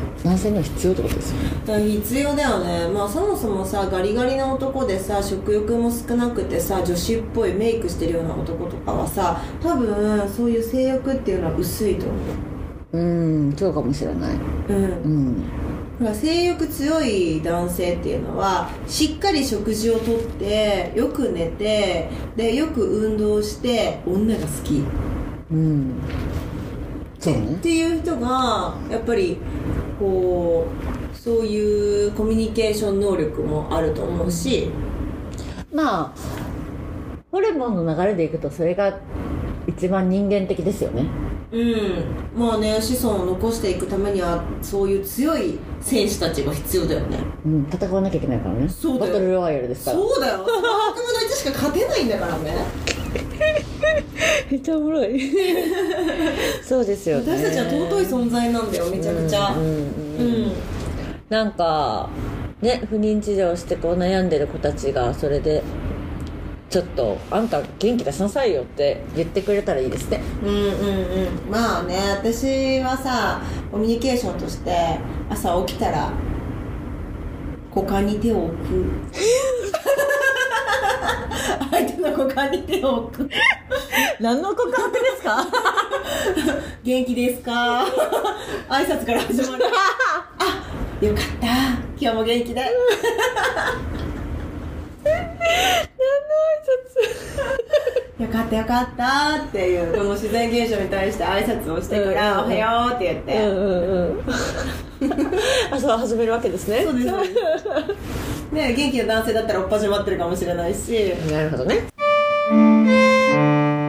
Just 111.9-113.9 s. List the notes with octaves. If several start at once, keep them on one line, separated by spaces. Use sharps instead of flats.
D5
A3 D4
C5
D3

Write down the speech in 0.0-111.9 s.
男性には必要ってことですよね。だから必要だよね。まあそもそもさガリガリな男でさ食欲も少なくてさ女子っぽいメイクしてるような男とかはさ多分そういう性欲っていうのは薄いと思う。んそうかもしれない。ううん。うんほら性欲強い男性っていうのはしっかり食事をとってよく寝てでよく運動して女が好き。うん。そうね。っていう人がやっぱりこうそういうコミュニケーション能力もあると思うし、まあホルモンの流れでいくとそれが一番人間的ですよね。うん。まあね子孫を残していくためにはそういう強い戦士たちが必要だよね。うん戦わなきゃいけないからね。そうだよ。バトルロワイヤルですから。そうだよ。悪夢の 1しか勝てないんだからね。めっちゃおもろい。そうですよね。私たちは尊い存在なんだよめちゃくちゃ。うんうんうん。うん。なんかね不妊治療してこう悩んでる子たちがそれでちょっとあんた元気出しなさいよって言ってくれたらいいですねうんうんうん。まあね私はさコミュニケーションとして朝起きたら股間に手を置く。相手の股間に手を置く。何の告白ですか？元気ですか？挨拶から始まる。あよかった。今日も元気でよかったよかったっていう。この自然現象に対して挨拶をしてから「うん。おはよう」って言って、うんうんうん。あそう始めるわけですね。そうです。ね元気な男性だったらおっぱじまってるかもしれないし。なるほどね。